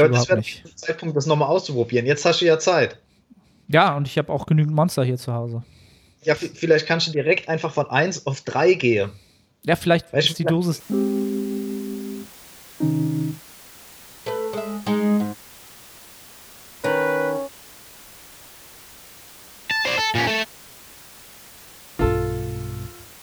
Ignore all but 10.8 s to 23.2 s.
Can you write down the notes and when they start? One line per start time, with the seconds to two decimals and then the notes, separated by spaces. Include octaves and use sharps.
10.90 G#3 C4 G4
12.80 C3 D#3 C#4 D#4
14.26 A3 B4
14.53 G#3 E5
14.86 G#3 D#4
15.20 G#2
16.84 D#3 C#4 B4
19.71 A5
19.86 C5 D5
19.98 A4
20.15 A#2 C#4
20.27 A3 A4
21.99 B1 G2 F4 A4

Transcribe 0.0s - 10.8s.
ja, überhaupt das nicht. Der Zeitpunkt, das nochmal auszuprobieren. Jetzt hast du ja Zeit. Ja, und ich habe auch genügend Monster hier zu Hause. Ja, vielleicht kannst du direkt einfach von 1 auf 3 gehen. Ja, vielleicht weißt ist die Dosis